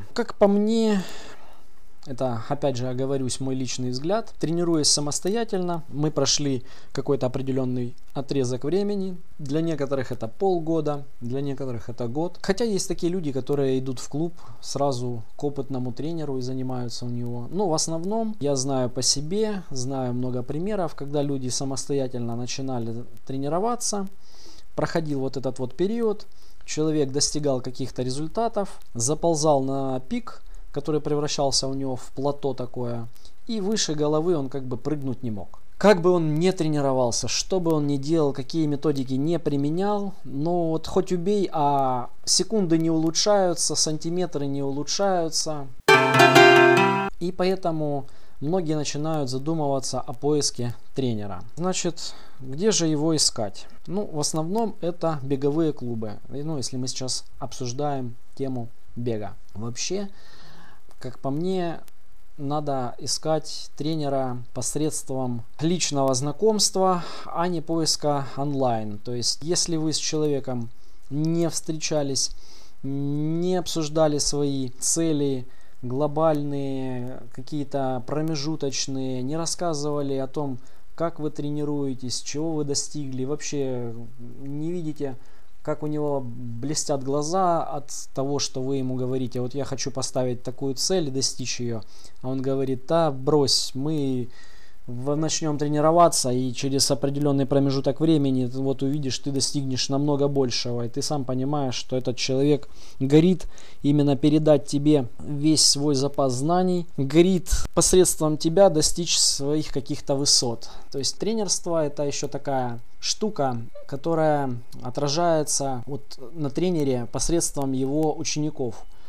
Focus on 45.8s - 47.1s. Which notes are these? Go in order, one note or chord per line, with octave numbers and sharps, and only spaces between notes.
G4 A4
C3
C3
F4 G4
C3 F4 G4
C3
G3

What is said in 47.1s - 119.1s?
И поэтому многие начинают задумываться о поиске тренера. Значит, где же его искать? Ну, в основном это беговые клубы. Ну, если мы сейчас обсуждаем тему бега. Вообще, как по мне, надо искать тренера посредством личного знакомства, а не поиска онлайн. То есть, если вы с человеком не встречались, не обсуждали свои цели, глобальные, какие-то промежуточные, не рассказывали о том, как вы тренируетесь, чего вы достигли, вообще не видите как у него блестят глаза от того, что вы ему говорите, вот я хочу поставить такую цель и достичь ее. А он говорит, да, брось, мы начнем тренироваться, и через определенный промежуток времени, вот увидишь, ты достигнешь намного большего, и ты сам понимаешь, что этот человек горит именно передать тебе весь свой запас знаний, горит посредством тебя достичь своих каких-то высот. То есть тренерство это еще такая штука, которая отражается вот на тренере посредством его учеников.